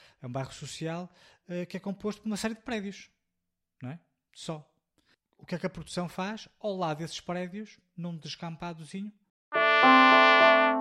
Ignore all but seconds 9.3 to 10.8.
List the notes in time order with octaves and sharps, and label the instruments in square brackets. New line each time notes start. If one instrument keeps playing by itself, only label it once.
[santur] A3 [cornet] D4
[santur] C4
A3
A3